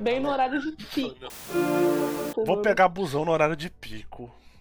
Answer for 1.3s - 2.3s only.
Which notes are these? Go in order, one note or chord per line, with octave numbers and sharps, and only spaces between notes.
D3 F3 A#3 D4 F4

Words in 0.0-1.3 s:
Bem no horário de pico.